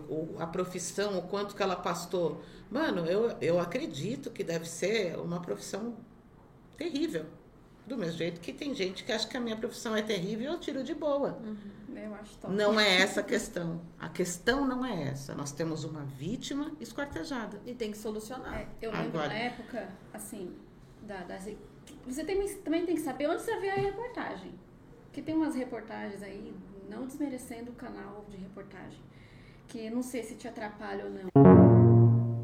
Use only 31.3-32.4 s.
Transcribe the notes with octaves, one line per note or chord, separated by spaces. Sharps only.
C#3
F#2
A#2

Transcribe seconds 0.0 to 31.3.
a profissão, o quanto que ela pastou. Mano, eu, eu acredito que deve ser uma profissão terrível. Do mesmo jeito que tem gente que acha que a minha profissão é terrível, eu tiro de boa. Eu acho top. Não é essa a questão. A questão não é essa. Nós temos uma vítima esquartejada. E tem que solucionar. É, eu lembro Agora. na época, assim, da, das, você tem, também tem que saber onde você vê a reportagem. Porque tem umas reportagens aí, não desmerecendo o canal de reportagem, que não sei se te atrapalha ou não.